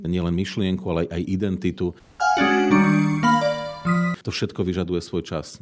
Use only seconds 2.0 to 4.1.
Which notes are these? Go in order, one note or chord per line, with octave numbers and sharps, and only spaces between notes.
F5 F#5 G#5 F6
G#3 C#4 D4 F#4
D#3 G3 D4 C#6 C#7
A#3 F5 B5 F#7
D5
F3 D#6 B6